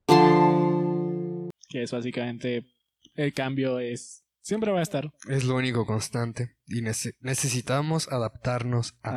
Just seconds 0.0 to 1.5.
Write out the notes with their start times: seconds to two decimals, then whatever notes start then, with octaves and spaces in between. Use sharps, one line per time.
0.09 D3 F3 A5 C6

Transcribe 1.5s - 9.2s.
que es básicamente el cambio es siempre va a estar. Es lo único constante. Y nece- necesitamos adaptarnos a...